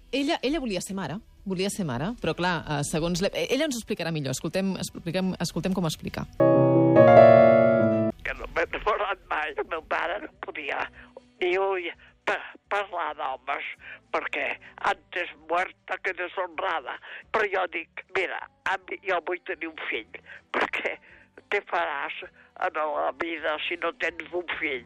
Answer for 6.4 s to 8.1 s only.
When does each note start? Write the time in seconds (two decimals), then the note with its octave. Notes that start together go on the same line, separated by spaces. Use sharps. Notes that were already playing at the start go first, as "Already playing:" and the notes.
Already playing: C3 E3 C#5 D#5
6.54 C3
6.75 E3
6.96 A#2 C#5 D#5
7.07 F5
7.16 D5 E5
7.37 A#2
7.79 A2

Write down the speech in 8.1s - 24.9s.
que no m'he enamorat mai. El meu pare no podia ni oi pa parlar d'homes, perquè antes muerta que deshonrada. Però jo dic, mira, jo vull tenir un fill, perquè te faràs en la vida si no tens un fill.